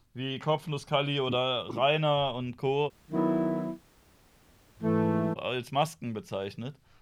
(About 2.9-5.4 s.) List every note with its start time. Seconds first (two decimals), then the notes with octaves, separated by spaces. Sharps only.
3.10 D#3 F#3 B3 E4
4.78 G#2 E3 A3